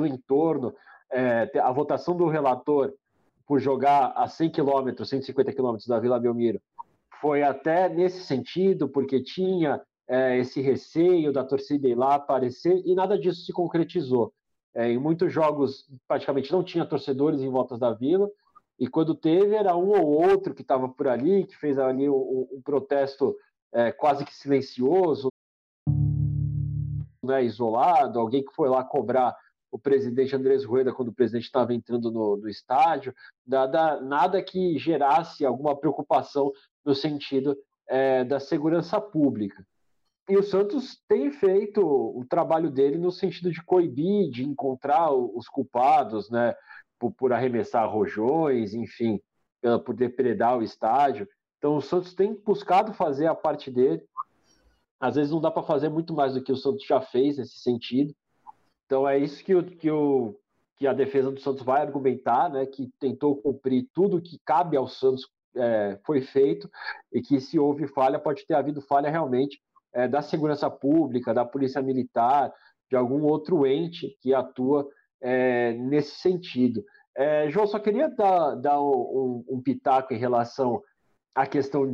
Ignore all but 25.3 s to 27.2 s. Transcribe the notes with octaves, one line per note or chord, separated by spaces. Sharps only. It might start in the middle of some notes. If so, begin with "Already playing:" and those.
D#2 A2 D3